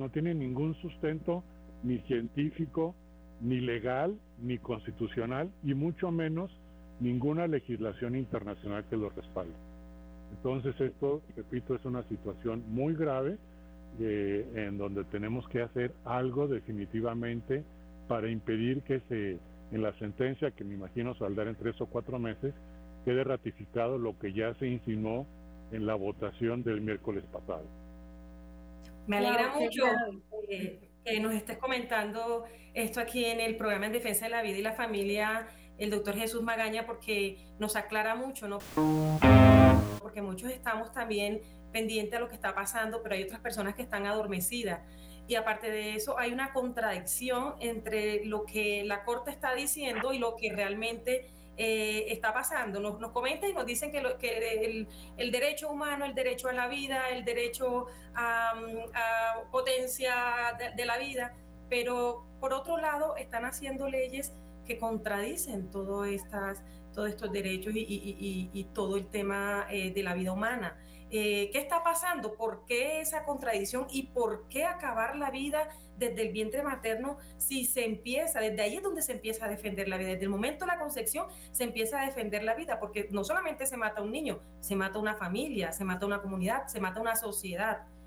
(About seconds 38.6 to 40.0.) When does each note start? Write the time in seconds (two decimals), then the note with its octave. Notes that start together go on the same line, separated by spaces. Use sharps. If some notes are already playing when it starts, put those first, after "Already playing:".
38.77 D#3
39.24 E2 G#2 C3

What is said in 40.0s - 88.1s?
Porque muchos estamos también pendiente a lo que está pasando, pero hay otras personas que están adormecidas. Y aparte de eso, hay una contradicción entre lo que la Corte está diciendo y lo que realmente eh, está pasando. Nos, comentan y nos dicen que, que el, derecho humano, el derecho a la vida, el derecho a, potencia de, la vida, pero por otro lado están haciendo leyes que contradicen todos estos derechos y, todo el tema eh, de la vida humana. Eh, ¿Qué está pasando? ¿Por qué esa contradicción y por qué acabar la vida desde el vientre materno si se empieza, desde ahí es donde se empieza a defender la vida, desde el momento de la concepción se empieza a defender la vida, porque no solamente se mata un niño, se mata una familia, se mata una comunidad, se mata una sociedad